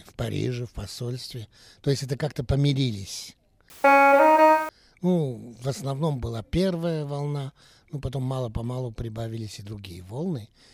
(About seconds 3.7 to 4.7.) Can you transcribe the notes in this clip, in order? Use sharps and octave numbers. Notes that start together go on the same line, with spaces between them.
C#4
C#4
D#4
D#4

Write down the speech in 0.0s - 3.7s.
В Париже, в посольстве. То есть это как-то помирились.